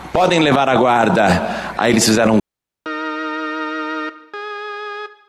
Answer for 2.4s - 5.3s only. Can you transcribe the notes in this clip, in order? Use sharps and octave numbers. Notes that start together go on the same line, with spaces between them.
D#4 A#4
G#4